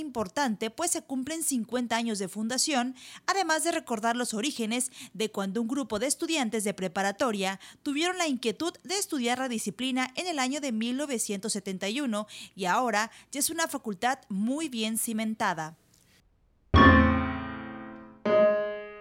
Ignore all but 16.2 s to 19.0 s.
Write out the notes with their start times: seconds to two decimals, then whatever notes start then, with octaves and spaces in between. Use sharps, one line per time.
16.74 E2 A2 C#3 C4 C#6 A6
18.25 G#3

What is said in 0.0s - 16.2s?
importante pues se cumplen 50 años de fundación, además de recordar los orígenes de cuando un grupo de estudiantes de preparatoria tuvieron la inquietud de estudiar la disciplina en el año de 1971 y ahora ya es una facultad muy bien cimentada.